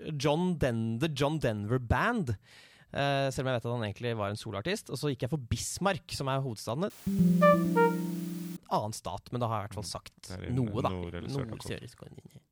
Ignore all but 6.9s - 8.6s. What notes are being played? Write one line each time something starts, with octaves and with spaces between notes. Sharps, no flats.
G3
F3
F3
D5
E4
D4
A#4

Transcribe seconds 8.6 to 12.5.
En annen stat, men da har jeg i hvert fall sagt Det er noe, da. nord-.